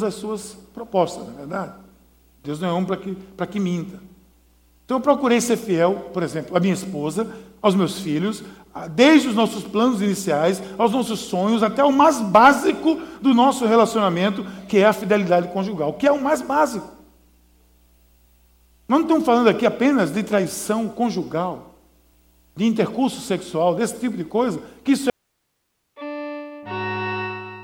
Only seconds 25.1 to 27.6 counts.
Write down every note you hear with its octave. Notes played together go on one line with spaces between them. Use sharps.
D4
G#2 F#4 A#5 E6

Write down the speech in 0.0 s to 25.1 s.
as suas propostas, não é verdade? Deus não é homem para que, que minta. Então eu procurei ser fiel, por exemplo, à minha esposa, aos meus filhos, desde os nossos planos iniciais, aos nossos sonhos, até o mais básico do nosso relacionamento, que é a fidelidade conjugal, que é o mais básico. Nós não estamos falando aqui apenas de traição conjugal, de intercurso sexual, desse tipo de coisa, que isso